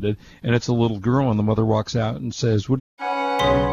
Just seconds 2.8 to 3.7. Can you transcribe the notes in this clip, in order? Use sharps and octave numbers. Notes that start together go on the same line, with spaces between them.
C#4 B4 F#5
B1 C#3 C#5 C6 B6